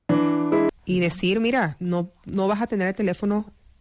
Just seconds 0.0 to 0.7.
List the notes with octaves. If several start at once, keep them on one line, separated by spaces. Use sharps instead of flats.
E3 D4
G#3 E4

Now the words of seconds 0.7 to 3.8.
y decir, mira, no, no vas a tener el teléfono